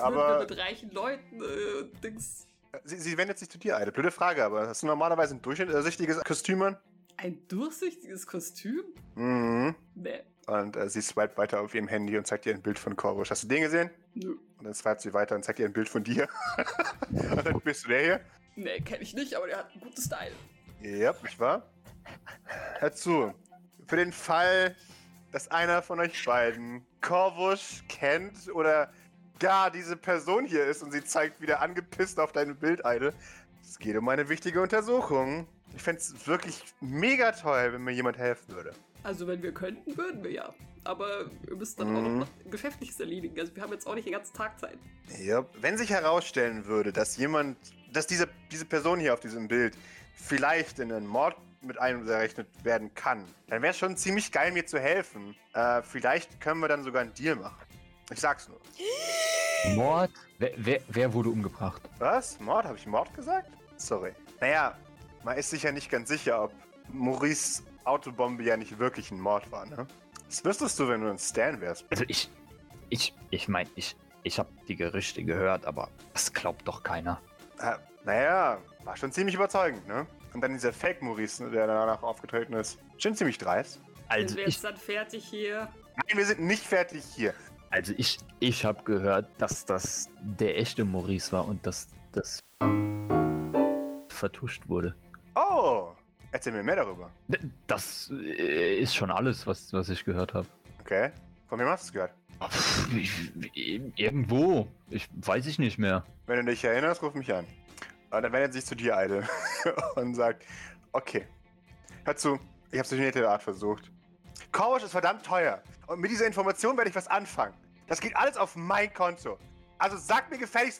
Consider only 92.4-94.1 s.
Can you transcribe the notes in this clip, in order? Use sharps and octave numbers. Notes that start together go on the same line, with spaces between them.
G#2 E5 C6 D6 E6
D#2 F#4 G#4 D#5 F5 C#6
C#4 G4 A4 B4 D5 A5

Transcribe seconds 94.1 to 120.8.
vertuscht wurde. Oh, erzähl mir mehr darüber. Das äh, ist schon alles, was, was ich gehört habe. Okay. Von wem hast du es gehört? Irgendwo. Ich weiß ich nicht mehr. Wenn du dich erinnerst, ruf mich an. Und dann wendet sich zu dir, Eide, und sagt, okay, hör zu, ich hab's durch eine nette Art versucht. Korbusch ist verdammt teuer. Und mit dieser Information werde ich was anfangen. Das geht alles auf mein Konto. Also sag mir gefälligst,